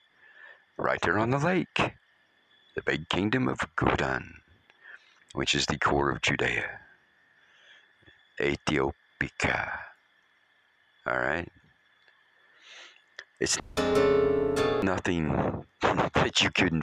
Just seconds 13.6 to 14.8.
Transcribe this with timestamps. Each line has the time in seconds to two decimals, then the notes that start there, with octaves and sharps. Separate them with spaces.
13.77 F2 G#3 C4 D4 F4
13.95 C#3 A3 D4 A4
14.56 B2 A3 G#4 F5 A5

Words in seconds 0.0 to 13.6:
right there on the lake. The big kingdom of Guden which is the core of Judea. Ethiopica. All right? It's